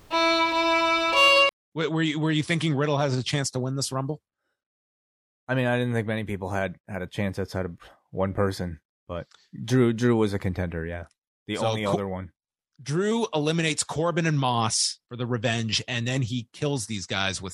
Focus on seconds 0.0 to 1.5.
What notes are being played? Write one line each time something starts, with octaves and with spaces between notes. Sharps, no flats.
E4
E4
C#5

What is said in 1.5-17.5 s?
W- were you were you thinking Riddle has a chance to win this Rumble? I mean, I didn't think many people had had a chance outside of one person. But Drew Drew was a contender, yeah. The so only Co- other one. Drew eliminates Corbin and Moss for the revenge, and then he kills these guys with